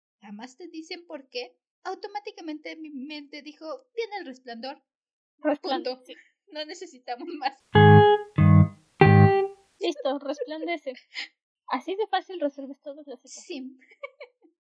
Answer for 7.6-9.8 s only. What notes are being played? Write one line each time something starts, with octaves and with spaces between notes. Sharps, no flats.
G#2 D#3 G#4
G2 D#3
G#2 D#3 G4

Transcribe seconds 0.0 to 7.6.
Jamás te dicen por qué. Automáticamente mi mente dijo, tiene el resplandor. Resplandece. No necesitamos más.